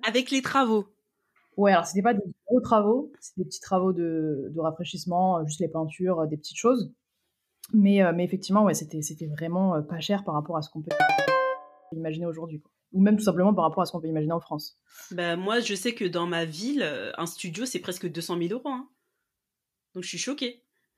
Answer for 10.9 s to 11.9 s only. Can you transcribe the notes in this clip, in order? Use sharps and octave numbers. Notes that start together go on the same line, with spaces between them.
D5
F#5
G5
C#5
C5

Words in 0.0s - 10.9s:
Avec les travaux. Ouais, alors c'était pas des gros travaux, c'était des petits travaux de, de rafraîchissement, juste les peintures, des petites choses. Mais, mais effectivement, ouais, c'était c'était vraiment pas cher par rapport à ce qu'on peut